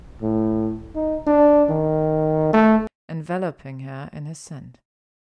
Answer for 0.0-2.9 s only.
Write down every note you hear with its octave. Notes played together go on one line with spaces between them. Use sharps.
A2
D#4
D4
D#3
A3